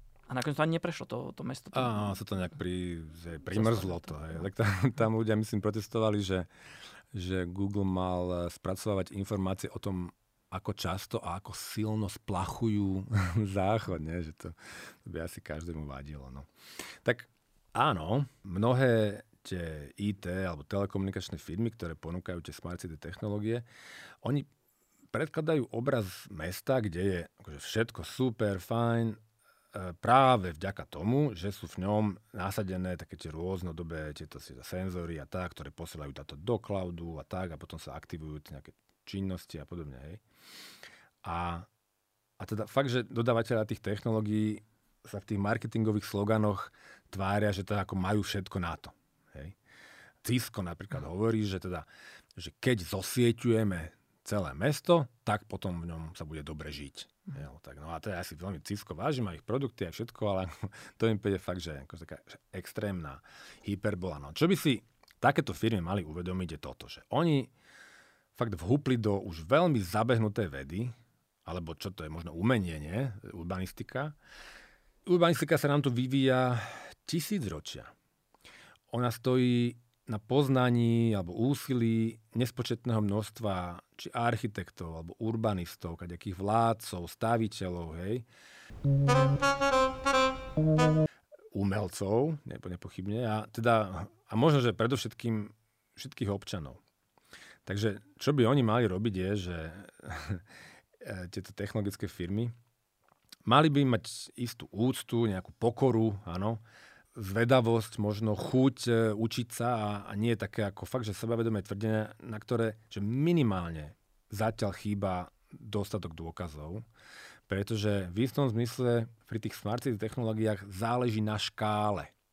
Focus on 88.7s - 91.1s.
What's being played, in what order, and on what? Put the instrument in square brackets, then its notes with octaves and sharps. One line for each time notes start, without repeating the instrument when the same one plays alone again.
[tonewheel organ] C#3
[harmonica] B3
C4
C#4
C#4
C4
C#4
C4
[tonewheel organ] D#3
[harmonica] B3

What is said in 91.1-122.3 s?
umelcov, nepochybne, a, teda, a možno, že predovšetkým všetkých občanov. Takže čo by oni mali robiť je, že tieto technologické firmy mali by mať istú úctu, nejakú pokoru, áno, zvedavosť, možno chuť e, učiť sa a, a nie také ako fakt, že sebavedomé tvrdenia, na ktoré že minimálne zatiaľ chýba dostatok dôkazov, pretože v istom zmysle pri tých smart city technológiách záleží na škále.